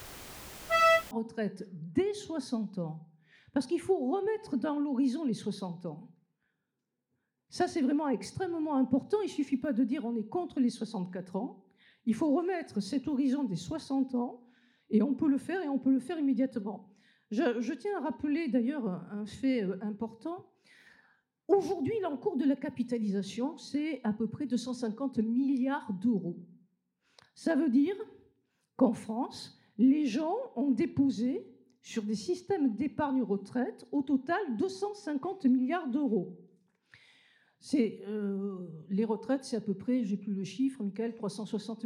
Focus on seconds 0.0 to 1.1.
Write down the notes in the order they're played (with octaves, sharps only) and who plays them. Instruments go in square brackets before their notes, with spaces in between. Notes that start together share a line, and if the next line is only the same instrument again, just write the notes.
[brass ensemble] E5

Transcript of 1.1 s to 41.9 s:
retraite dès 60 ans, parce qu'il faut remettre dans l'horizon les 60 ans. Ça, c'est vraiment extrêmement important. Il ne suffit pas de dire on est contre les 64 ans. Il faut remettre cet horizon des 60 ans, et on peut le faire, et on peut le faire immédiatement. Je, tiens à rappeler d'ailleurs un fait euh, important. Aujourd'hui, l'encours de la capitalisation, c'est à peu près 250 milliards d'euros. Ça veut dire qu'en France, les gens ont déposé sur des systèmes d'épargne retraite au total 250 milliards d'euros. C'est euh, les retraites, c'est à peu près, j'ai plus le chiffre, Michael, 360